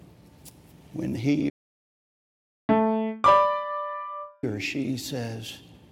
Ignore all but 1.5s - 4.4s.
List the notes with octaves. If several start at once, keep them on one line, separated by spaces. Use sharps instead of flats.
A3
D5 B5 D6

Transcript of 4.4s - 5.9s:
or she says,